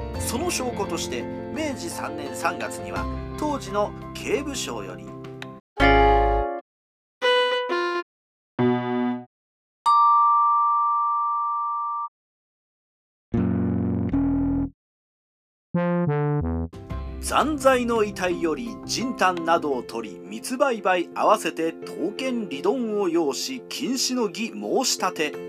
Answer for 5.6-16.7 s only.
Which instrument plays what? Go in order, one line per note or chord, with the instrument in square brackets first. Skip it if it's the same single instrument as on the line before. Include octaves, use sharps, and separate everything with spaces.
[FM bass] G#1 [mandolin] C#4 F4 D5 [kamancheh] G#4
[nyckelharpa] B4
F4
[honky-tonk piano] B2
[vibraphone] A#5 D6
[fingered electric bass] F#2 A#2
E1 C#4
[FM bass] F3
D3
E2